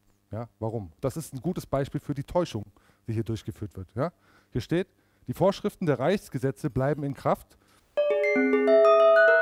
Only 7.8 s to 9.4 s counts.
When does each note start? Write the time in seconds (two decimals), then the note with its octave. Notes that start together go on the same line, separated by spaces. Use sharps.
7.97 D5
8.10 G#4
8.24 C7
8.36 C4
8.53 G#4
8.67 E5
8.85 D#6
9.00 E5
9.16 F#6
9.28 A#4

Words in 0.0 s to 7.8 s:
Ja, warum? Das ist ein gutes Beispiel für die Täuschung, die hier durchgeführt wird. Ja? Hier steht, die Vorschriften der Reichsgesetze bleiben in Kraft